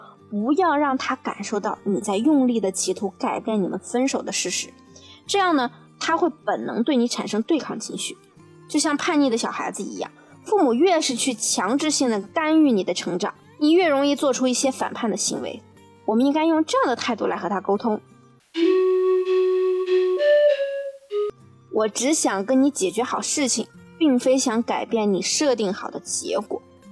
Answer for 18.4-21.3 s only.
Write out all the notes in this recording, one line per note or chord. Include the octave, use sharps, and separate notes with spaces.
E4
F#4
F#4
F#4
D5
C#5
G#4